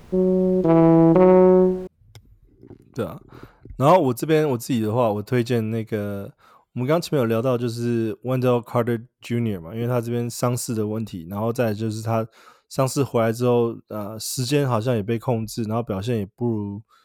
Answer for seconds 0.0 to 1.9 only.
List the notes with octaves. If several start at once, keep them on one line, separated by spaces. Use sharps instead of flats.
F#3
E3
F#3